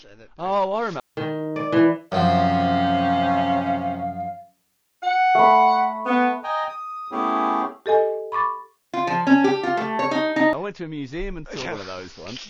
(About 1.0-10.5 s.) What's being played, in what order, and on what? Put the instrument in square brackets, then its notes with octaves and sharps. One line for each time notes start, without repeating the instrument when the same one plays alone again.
[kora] D#3
D5
E3
[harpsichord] F#2 F3 [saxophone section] C3 C#4 [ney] F5
[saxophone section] F#5
[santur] A3 B5
[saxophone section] B3
[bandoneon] D#5 G5 G#5 A#5
D#6
A3 B3 C#4 E4 G4 G#4
[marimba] G4 A4 D#5 G#5
B5 C#6 D6 A6
[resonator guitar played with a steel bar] F4
F3
C#4
G4
F4
A3
C#5
D#4
D#4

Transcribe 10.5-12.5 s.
I went to a museum and saw one of those once.